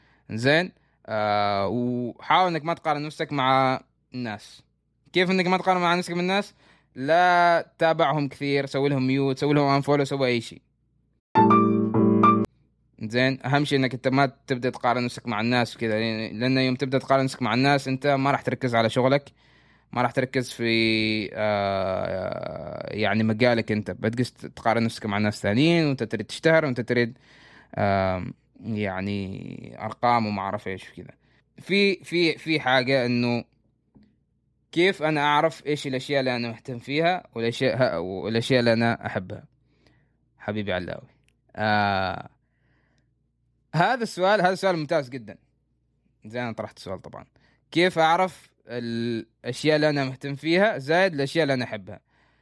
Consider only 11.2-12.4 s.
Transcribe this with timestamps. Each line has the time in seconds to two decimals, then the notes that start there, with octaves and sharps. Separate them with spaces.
11.35 A2 G3 A5
11.50 D6
11.94 A2 G3
12.23 D6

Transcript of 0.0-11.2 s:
زين آه وحاول إنك ما تقارن نفسك مع الناس. كيف إنك ما تقارن مع نفسك من الناس لا تابعهم كثير سوي لهم mute سوي لهم unfollow سوي أي شيء.